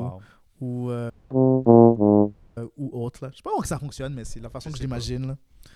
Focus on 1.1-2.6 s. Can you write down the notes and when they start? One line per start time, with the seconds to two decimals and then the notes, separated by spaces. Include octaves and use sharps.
1.33 C3
1.66 A#2
1.99 G#2